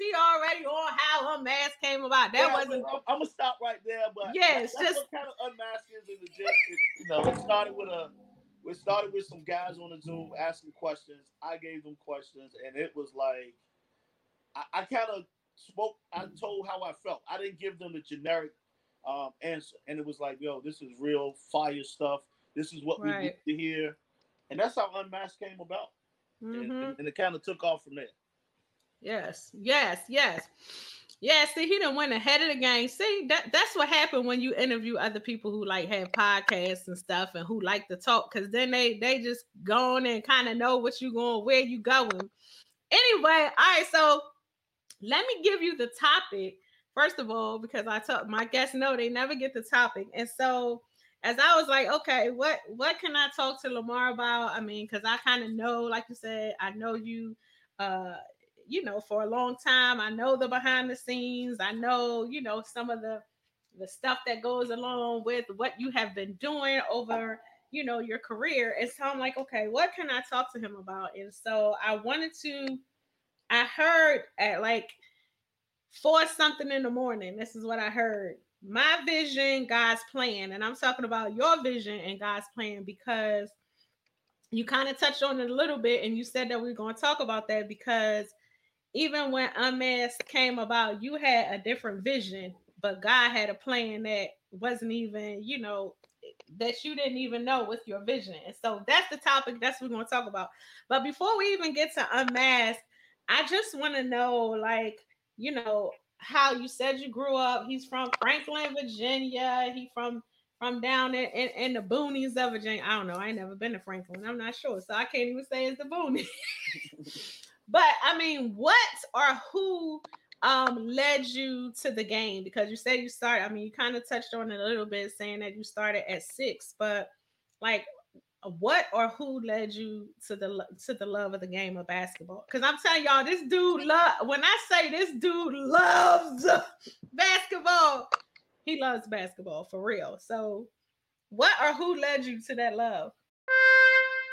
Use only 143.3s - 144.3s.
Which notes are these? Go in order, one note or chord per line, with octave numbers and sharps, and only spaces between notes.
C5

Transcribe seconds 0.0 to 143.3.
He already on how unmasked came about. That yeah, wasn't. I'm, I'm, gonna stop right there, but yes, that's, just kind of unmasked is in the gist. You know, it started with a. We started with some guys on the Zoom asking questions. I gave them questions, and it was like, I, I kind of spoke. I told how I felt. I didn't give them the generic um, answer. And it was like, yo, this is real fire stuff. This is what right. we need to hear. And that's how Unmasked came about. Mm-hmm. And, and, it kind of took off from there. Yes, yes, yes. Yeah, see, he didn't went ahead of the game. See, that that's what happened when you interview other people who like have podcasts and stuff and who like to talk, because then they they just go on and kind of know what you going, where you going. Anyway, all right, so let me give you the topic First of all, because I told my guests know they never get the topic. And so as I was like, okay, what what can I talk to Lamar about? I mean, because I kind of know, like you said, I know you uh you know for a long time. I know the behind the scenes, I know, you know, some of the the stuff that goes along with what you have been doing over you know your career and so i'm like okay what can i talk to him about and so i wanted to i heard at like four something in the morning. This is what I heard. My vision, God's plan. And I'm talking about your vision and God's plan because you kind of touched on it a little bit and you said that we are going to talk about that because even when Unmasked came about, you had a different vision, but God had a plan that wasn't even, you know, that you didn't even know with your vision. And so that's the topic that's what we're going to talk about. But before we even get to Unmasked, I just want to know like you know, how you said you grew up. He's from Franklin, Virginia. He from from down in, in, in, the boonies of Virginia. I don't know. I ain't never been to Franklin. I'm not sure. So I can't even say it's the boonies. but I mean, what or who um led you to the game? Because you said you started, I mean, you kind of touched on it a little bit, saying that you started at six, but like what or who led you to the to the love of the game of basketball? Because I'm telling y'all, this dude love. When I say this dude loves basketball, he loves basketball for real. So, what or who led you to that love?